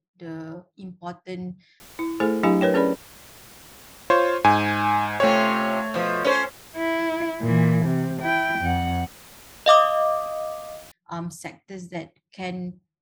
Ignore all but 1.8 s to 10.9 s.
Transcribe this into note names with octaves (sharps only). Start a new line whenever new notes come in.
E4
A3 E4 G#4 A4 C5 G#5
F#3 D4 E4 G4 F5 G#5
A#4 B4 C#5 G5
C#4 G#4 B4 D5 B5
F4 C5 C#5
G#2 G#5
C3 A3 C#4 F4 C#5
B2 F3
C#4 B4 C5
E4
A#2 E3
C3
E4 G5
F2 F#5
D#5 F5 D6 D#6